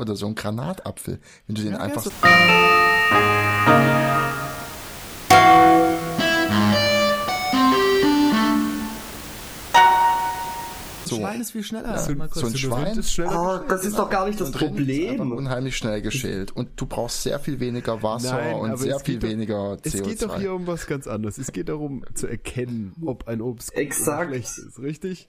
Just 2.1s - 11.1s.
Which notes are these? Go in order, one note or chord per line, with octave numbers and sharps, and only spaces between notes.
G2 F3 F5 D#6 A#6 D7
A4 E7
G#2 G#4
C#3 A#3 D#4
E3 F#4 F5
E4
G#2
D5
F#5
C4
G4
D4
A3
F#4 F#5 A#5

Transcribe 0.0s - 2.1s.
Oder so ein Granatapfel. Wenn du den ja, einfach so.